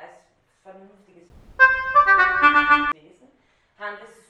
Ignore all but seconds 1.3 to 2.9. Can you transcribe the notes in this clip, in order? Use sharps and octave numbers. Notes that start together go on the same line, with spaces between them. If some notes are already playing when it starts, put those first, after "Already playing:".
C5
D5
G4
F#4
D4
D4
D4